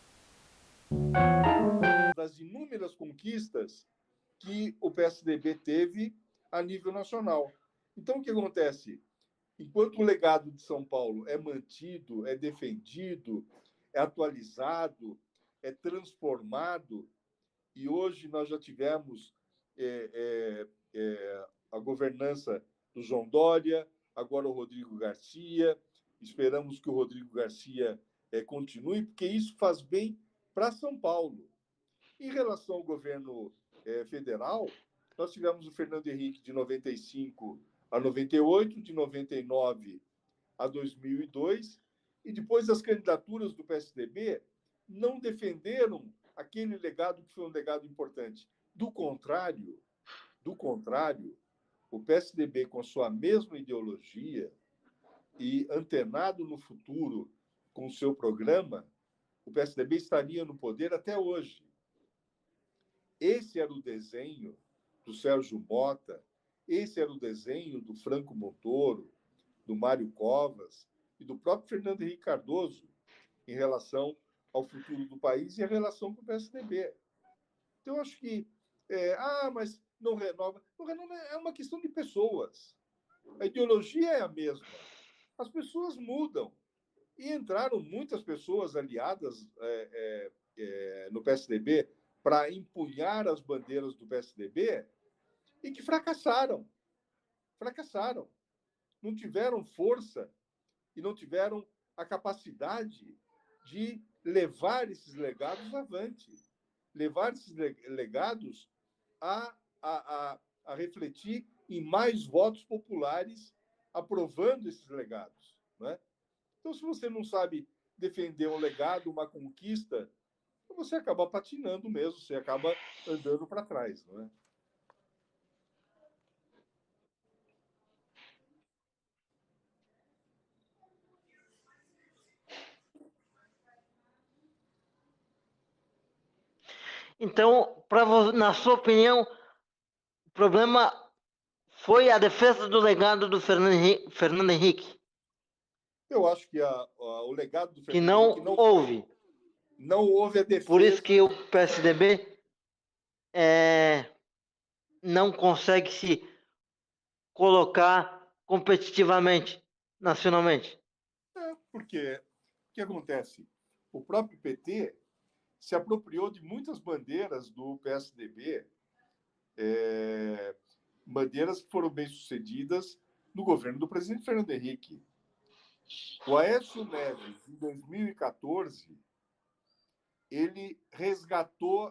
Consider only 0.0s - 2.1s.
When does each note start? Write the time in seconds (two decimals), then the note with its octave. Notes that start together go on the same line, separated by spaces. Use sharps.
0.91 D2
1.15 E2 F3 C#5 F#5
1.44 D#4 E4 G#4 F5 A5 A#5
1.59 G#3 A3
1.81 F3 F#3 G5 G6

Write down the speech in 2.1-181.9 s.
das inúmeras conquistas que o PSDB teve a nível nacional. Então, o que acontece? Enquanto o legado de São Paulo é mantido, é defendido, é atualizado, é transformado, e hoje nós já tivemos é, é, é, a governança do João Dória, agora o Rodrigo Garcia, esperamos que o Rodrigo Garcia é, continue, porque isso faz bem para São Paulo. Em relação ao governo é, federal, nós tivemos o Fernando Henrique de 95 a 98, de 99 a 2002, e depois as candidaturas do PSDB não defenderam aquele legado que foi um legado importante. Do contrário, do contrário, o PSDB com sua mesma ideologia e antenado no futuro com o seu programa, o PSDB estaria no poder até hoje. Esse era o desenho do Sérgio Mota, esse era o desenho do Franco Montoro, do Mário Covas e do próprio Fernando Henrique Cardoso em relação ao futuro do país e a relação com o PSDB. Então, acho que, é, ah, mas não renova. Não renova é uma questão de pessoas. A ideologia é a mesma. As pessoas mudam. E entraram muitas pessoas aliadas é, é, é no PSDB para empunhar as bandeiras do PSDB e que fracassaram. Fracassaram. Não tiveram força e não tiveram a capacidade de levar esses legados avante, levar esses legados a, a, a, a refletir em mais votos populares aprovando esses legados. Né? Então, se você não sabe defender um legado, uma conquista, você acaba patinando mesmo, você acaba andando para trás. Não é? Então, pra, na sua opinião, o problema foi a defesa do legado do Fernando Henrique? Eu acho que a, a, o legado do Fernando que não, Henrique não houve. Não houve a defesa. Por isso que o PSDB é, não consegue se colocar competitivamente, nacionalmente. É, porque o que acontece? O próprio PT se apropriou de muitas bandeiras do PSDB, é, bandeiras que foram bem sucedidas no governo do presidente Fernando Henrique. O Aécio Neves, em 2014, ele resgatou